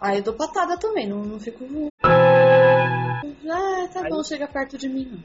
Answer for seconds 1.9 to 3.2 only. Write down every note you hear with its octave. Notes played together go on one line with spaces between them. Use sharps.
B2 E3 C4 B4 G#5 A5 E6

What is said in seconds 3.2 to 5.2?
Ah, tá Aí- bom, chega perto de mim.